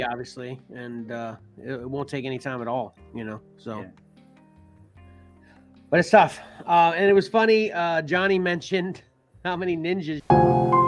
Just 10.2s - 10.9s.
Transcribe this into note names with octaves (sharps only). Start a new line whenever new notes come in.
D2 C3 F3 G#5
C6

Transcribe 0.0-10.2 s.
obviously, and uh, it, it won't take any time at all, you know. So, Yeah. but it's tough, uh, and it was funny. Uh, Johnny mentioned how many ninjas